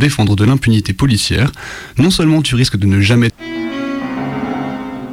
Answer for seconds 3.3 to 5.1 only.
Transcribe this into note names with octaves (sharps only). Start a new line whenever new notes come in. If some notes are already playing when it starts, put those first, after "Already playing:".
B2 E4
A#2
B2 C#4
B2
C2 C3 C4
C#2 C#3
C#2 C#3
D2 D3
C#2 C#3
B2